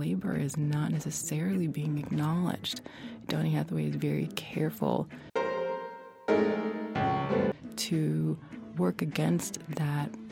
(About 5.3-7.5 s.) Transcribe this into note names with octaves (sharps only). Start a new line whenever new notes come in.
A#4 C5 A#5
G#3 A3 D#4 A#4
C#2
F3 G3 A3 B3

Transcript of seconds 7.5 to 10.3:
to work against that